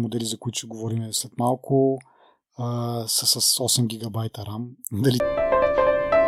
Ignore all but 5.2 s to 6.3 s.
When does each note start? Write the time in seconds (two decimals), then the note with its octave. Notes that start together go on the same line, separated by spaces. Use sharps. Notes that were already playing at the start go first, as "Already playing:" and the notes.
Already playing: C5 D5
5.37 E5
5.52 C5
5.62 D5
5.78 C5
5.87 D5
6.12 E5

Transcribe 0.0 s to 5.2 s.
модели, за които ще говорим след малко, а, са с 8 гигабайта RAM. Дали